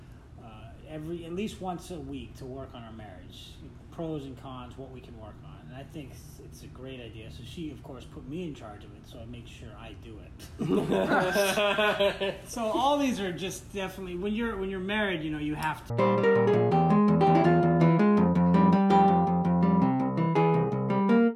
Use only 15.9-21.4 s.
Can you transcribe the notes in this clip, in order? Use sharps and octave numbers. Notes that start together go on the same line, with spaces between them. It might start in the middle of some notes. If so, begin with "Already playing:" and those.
Already playing: A#2
G3 C5
G3
A#4
A#2
G#4
A#2
E2 G4
G#3
E2
G4
E2
E4
E2 F4
E2
E3
G#3
F2
F2
G3
G3
F2 G4
F2
F2
F2
G3
C3
C2
E3
E3 G#4
C2
C2
G3
A#3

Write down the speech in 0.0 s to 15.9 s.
uh, every at least once a week to work on our marriage, pros and cons, what we can work on, and I think it's, a great idea. So she, of course, put me in charge of it, so I make sure I do it. so all these are just definitely when you're when you're married, you know, you have